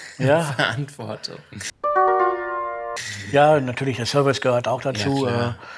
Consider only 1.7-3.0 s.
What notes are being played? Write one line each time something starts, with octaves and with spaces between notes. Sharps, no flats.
D5
F#4
A#4
F4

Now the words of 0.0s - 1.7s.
Ja. Verantwortung.